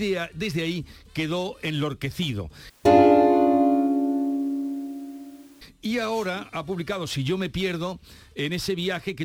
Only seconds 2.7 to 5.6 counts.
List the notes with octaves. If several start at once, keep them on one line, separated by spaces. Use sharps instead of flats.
C#4 D4 F4 G#4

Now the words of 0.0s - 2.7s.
desde ahí quedó enlorquecido.